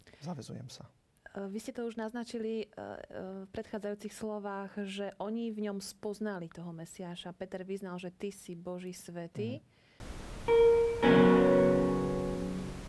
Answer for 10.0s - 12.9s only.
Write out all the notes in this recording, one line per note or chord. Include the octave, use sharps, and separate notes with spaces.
A#4
C#3 F#3 B3 C#4 A#4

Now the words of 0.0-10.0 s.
Zavezujem sa. E, vy ste to už naznačili e, e, v predchádzajúcich slovách, že oni v ňom spoznali toho Mesiáša. Peter vyznal, že ty si Boží svetý mm.